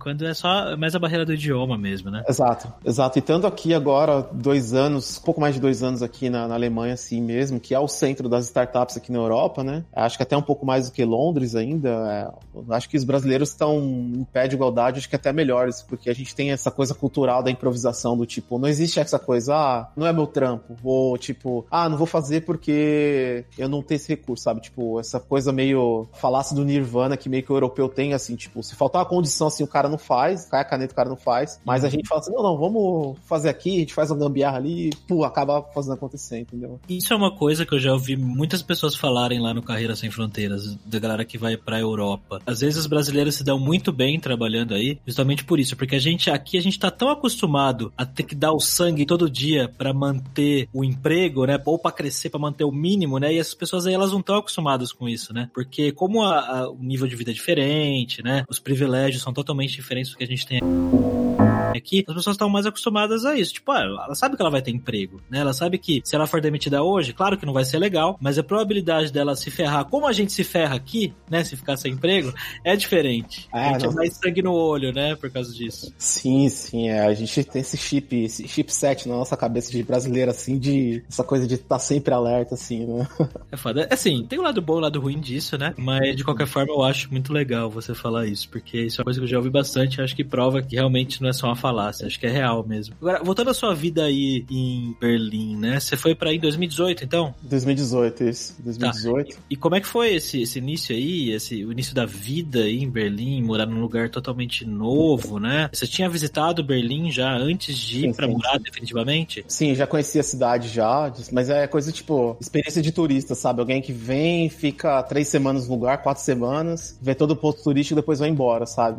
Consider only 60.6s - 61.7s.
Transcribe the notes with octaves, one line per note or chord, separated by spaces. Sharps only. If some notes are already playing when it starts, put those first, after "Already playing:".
F2
G1
A1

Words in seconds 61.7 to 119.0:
aqui, as pessoas estão mais acostumadas a isso, tipo, ah, ela sabe que ela vai ter emprego, né, ela sabe que se ela for demitida hoje, claro que não vai ser legal, mas a probabilidade dela se ferrar, como a gente se ferra aqui, né, se ficar sem emprego, é diferente. É, a gente não... é mais sangue no olho, né, por causa disso. Sim, sim, é. A gente tem esse chip, esse chipset na nossa cabeça de brasileiro, assim, de essa coisa de estar tá sempre alerta, assim, né? É foda. É assim, tem o um lado bom e o um lado ruim disso, né? Mas de qualquer forma eu acho muito legal você falar isso, porque isso é uma coisa que eu já ouvi bastante, acho que prova que realmente não é só uma falácia, acho que é real mesmo. Agora, voltando à sua vida aí em Berlim, né? Você foi para aí em 2018, então? 2018, isso. 2018. Tá. E, e, como é que foi esse, esse início aí, esse, o início da vida aí em Berlim, morar num lugar totalmente novo, né? Você tinha visitado Berlim já antes de ir para morar definitivamente? Sim, já conhecia a cidade já, mas é coisa tipo experiência de turista, sabe? Alguém que vem, fica três semanas no lugar, quatro semanas, vê todo o ponto turístico e depois vai embora, sabe?